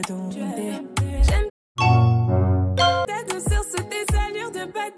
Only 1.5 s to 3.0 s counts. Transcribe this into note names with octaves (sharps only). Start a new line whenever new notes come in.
F#2 A#2 F#5 A5 C#6
F#2
C5 F5 C6 F6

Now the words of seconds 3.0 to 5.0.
ta douceur sous tes allures de bad